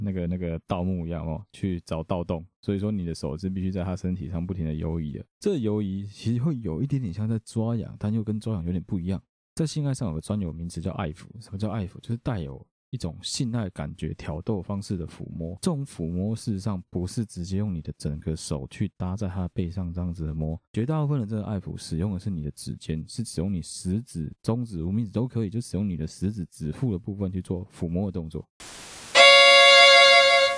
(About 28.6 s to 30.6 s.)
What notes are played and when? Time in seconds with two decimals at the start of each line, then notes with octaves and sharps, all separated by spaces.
29.15 C#5 F5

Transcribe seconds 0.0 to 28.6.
那个那个盗墓一样哦，去找盗洞。所以说你的手是必须在它身体上不停的游移的。这游移其实会有一点点像在抓痒，但又跟抓痒有点不一样。在性爱上有个专有名词叫爱抚。什么叫爱抚？就是带有。一种性爱感觉挑逗方式的抚摸，这种抚摸事实上不是直接用你的整个手去搭在他的背上这样子的摸，绝大部分的这个爱抚使用的是你的指尖，是使用你食指、中指、无名指都可以，就使用你的食指指腹的部分去做抚摸的动作。